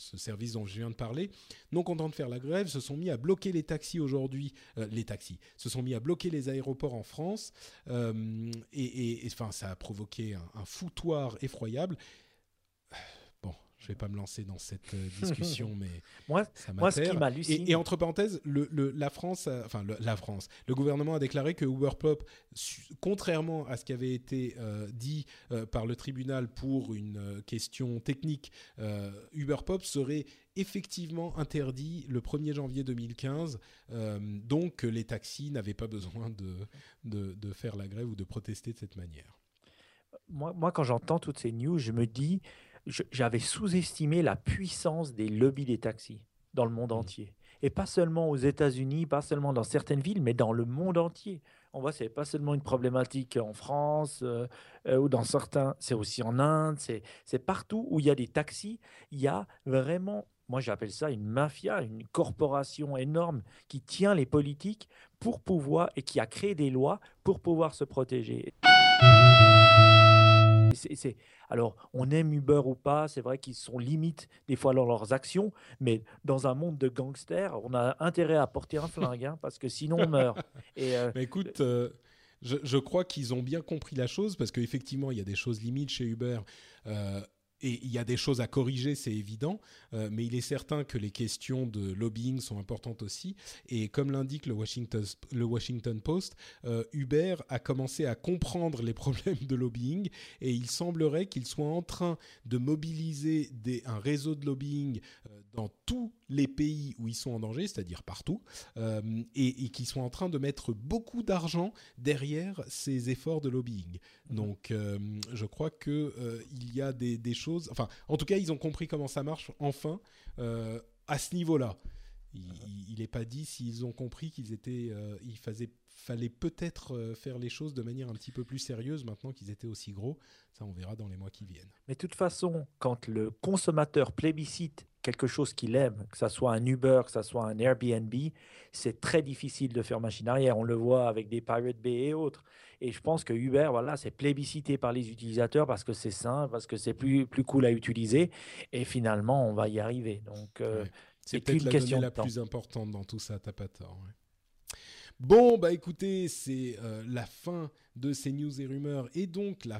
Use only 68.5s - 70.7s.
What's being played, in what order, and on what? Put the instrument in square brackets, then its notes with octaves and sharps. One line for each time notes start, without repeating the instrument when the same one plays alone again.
[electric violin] F#5
[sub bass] B2 [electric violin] E5
[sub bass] A2
B2
A2
A2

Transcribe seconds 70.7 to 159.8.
Et c'est, alors, on aime Uber ou pas, c'est vrai qu'ils sont limites des fois dans leurs actions, mais dans un monde de gangsters, on a intérêt à porter un flingue hein, parce que sinon on meurt. Euh, écoute. Euh, je, je, crois qu'ils ont bien compris la chose parce qu'effectivement, il y a des choses limites chez Uber. Euh, et il y a des choses à corriger, c'est évident, euh, mais il est certain que les questions de lobbying sont importantes aussi. Et comme l'indique le Washington, le Washington Post, euh, Uber a commencé à comprendre les problèmes de lobbying et il semblerait qu'il soit en train de mobiliser un réseau de lobbying euh, dans tous les pays où ils sont en danger, c'est-à-dire partout, euh, et, et qui sont en train de mettre beaucoup d'argent derrière ces efforts de lobbying. Mmh. Donc, euh, je crois que euh, il y a des, des choses Enfin, en tout cas, ils ont compris comment ça marche enfin à ce niveau-là. Il n'est pas dit s'ils ont compris qu'ils étaient, il fallait peut-être faire les choses de manière un petit peu plus sérieuse maintenant qu'ils étaient aussi gros. Ça, on verra dans les mois qui viennent. Mais de toute façon, quand le consommateur plébiscite quelque chose qu'il aime, que ce soit un Uber, que ce soit un Airbnb, c'est très difficile de faire machine arrière. On le voit avec des Pirate Bay et autres. Et je pense que Uber, voilà, c'est plébiscité par les utilisateurs parce que c'est simple, parce que c'est plus, plus cool à utiliser. Et finalement, on va y arriver. Donc, euh, c'est peut-être la question la plus importante dans tout ça, t'as pas tort. Bon, bah écoutez, c'est euh, la fin de ces news et rumeurs et donc la